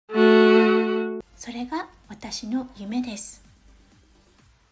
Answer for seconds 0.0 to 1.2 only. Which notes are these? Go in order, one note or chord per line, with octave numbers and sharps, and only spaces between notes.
A3 F#4